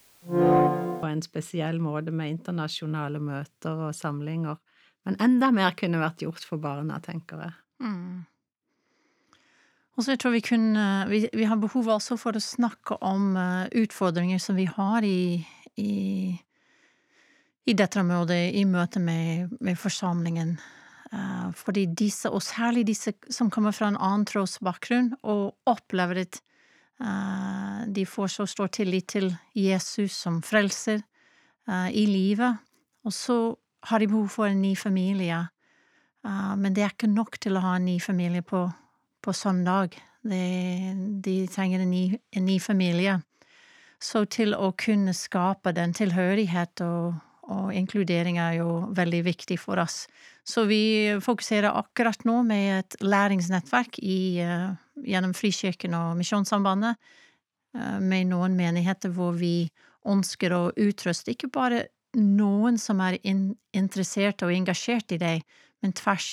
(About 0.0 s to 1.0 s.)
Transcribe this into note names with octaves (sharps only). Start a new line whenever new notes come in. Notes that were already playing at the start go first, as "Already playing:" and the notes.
D3 F3 B3 F4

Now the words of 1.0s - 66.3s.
en spesiell måte med internasjonale møter og samlinger. Men enda mer kunne vært gjort for barna, tenker jeg. Mm. Og så tror vi kunne vi, vi, har behov også for å snakke om uh, utfordringer som vi har i, i, i dette området, i møte med, med forsamlingen. Uh, fordi disse, og særlig disse som kommer fra en annen trosbakgrunn og opplever et Eh, de får så stor tillit til Jesus som frelser eh, i livet, og så har de behov for en ny familie. Eh, men det er ikke nok til å ha en ny familie på, på søndag. De, de trenger en ny, en ny, familie. Så til å kunne skape den tilhørighet og, og inkludering er jo veldig viktig for oss. Så vi fokuserer akkurat nå med et læringsnettverk i gjennom Frikirken og Misjonssambandet, eh, med noen menigheter hvor vi ønsker å utruste ikke bare noen som er interessert og engasjert i det, men tvers